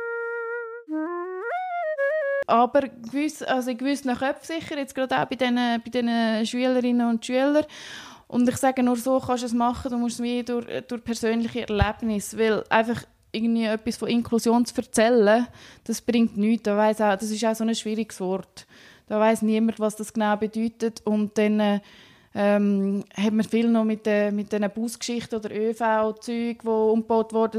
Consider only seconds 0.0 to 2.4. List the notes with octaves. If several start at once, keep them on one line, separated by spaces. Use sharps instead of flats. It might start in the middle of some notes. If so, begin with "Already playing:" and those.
Already playing: A#4
D#4
F4
F#4
A#4
F5
F#5
F5
D#5
C#5
D#5
C#5